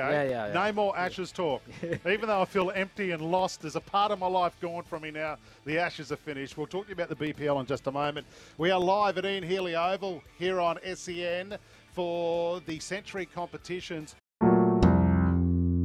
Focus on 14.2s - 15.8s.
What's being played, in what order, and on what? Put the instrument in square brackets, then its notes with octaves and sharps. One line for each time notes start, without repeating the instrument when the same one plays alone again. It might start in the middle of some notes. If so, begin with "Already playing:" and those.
[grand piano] A#2 F#3 A3
[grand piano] C2 [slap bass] F2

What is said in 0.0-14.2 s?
Yeah, yeah, yeah. No more Ashes talk. Even though I feel empty and lost, there's a part of my life gone from me now. The Ashes are finished. We'll talk to you about the BPL in just a moment. We are live at Ian Healy Oval here on SEN for the Century competitions.